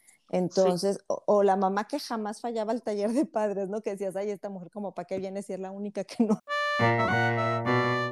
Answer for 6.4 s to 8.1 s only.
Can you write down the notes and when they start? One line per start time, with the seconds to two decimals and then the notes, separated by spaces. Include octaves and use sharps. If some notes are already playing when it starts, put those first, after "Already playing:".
6.49 D5
6.79 A#2
6.98 E5
7.08 A#2 F#5
7.37 E5
7.66 B2 D5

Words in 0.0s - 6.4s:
entonces, o, la mamá que jamás fallaba al taller de padres, ¿no? Que decías, ay, esta mujer como para qué viene si es la única que no